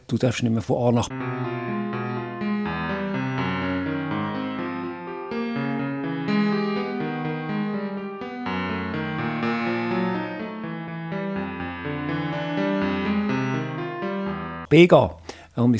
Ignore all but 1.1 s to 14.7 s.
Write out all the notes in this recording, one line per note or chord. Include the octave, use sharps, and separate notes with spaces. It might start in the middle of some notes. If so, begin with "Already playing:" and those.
Already playing: C3
B2
F4
G#3
B2
F4
G#3
E2
G3
C3
F#2
C#4
D#3
G#2
C4
F3
F3
G4
A#3
C#3
C#3
E3
G#3
G4
B3
D#3
D#3
G#3
G3
G4
B3
F#2
A3
D#3
A#2
A#2
F3
F#3
D#4
A3
E3
E3
G3
F2
F2
D3
E3
D4
G3
F2
G#3
C3
D#3
F4
G3
E2